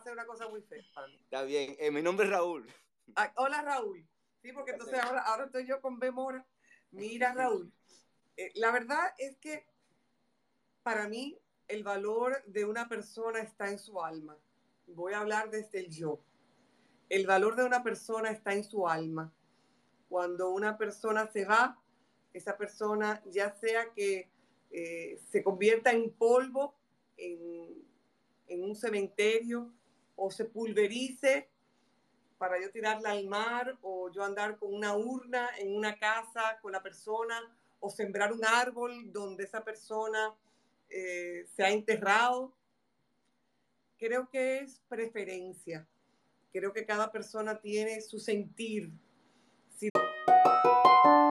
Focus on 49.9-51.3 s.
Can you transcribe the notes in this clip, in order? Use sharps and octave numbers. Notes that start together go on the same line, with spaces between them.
D#5
F#5
E6
B4
C6
D4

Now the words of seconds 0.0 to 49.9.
a ser una cosa muy fea para mí. Está bien. Eh, mi nombre es Raúl. Ah, hola Raúl. Sí, porque entonces ahora, ahora estoy yo con B Mora. Mira Raúl. Eh, la verdad es que para mí el valor de una persona está en su alma. Voy a hablar desde el yo. El valor de una persona está en su alma. Cuando una persona se va, esa persona ya sea que eh, se convierta en polvo en, en, un cementerio o se pulverice para yo tirarla al mar o yo andar con una urna en una casa con la persona o sembrar un árbol donde esa persona eh, se ha enterrado. Creo que es preferencia. Creo que cada persona tiene su sentir. Si